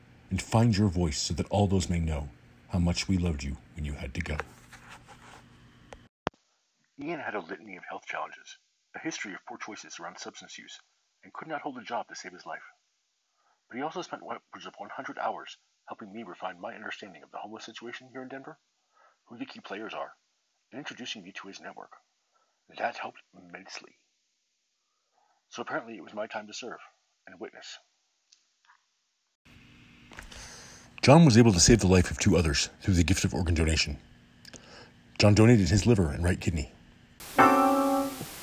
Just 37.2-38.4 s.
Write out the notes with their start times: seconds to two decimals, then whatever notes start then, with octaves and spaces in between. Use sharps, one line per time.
37.39 C4 C#4 F#4 A4 G5 D6 E6